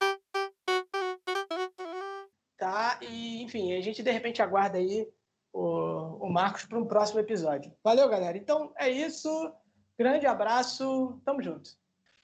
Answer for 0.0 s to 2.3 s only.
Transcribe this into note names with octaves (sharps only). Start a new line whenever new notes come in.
G4
G4
F#4
G4
F#4
F#4
G4
E4
F#4
F#4
E4
F#4
G4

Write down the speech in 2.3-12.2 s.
tá? E, enfim, a gente de repente aguarda aí o, o Marcos para um próximo episódio. Valeu, galera. Então, é isso. Grande abraço. Tamo junto.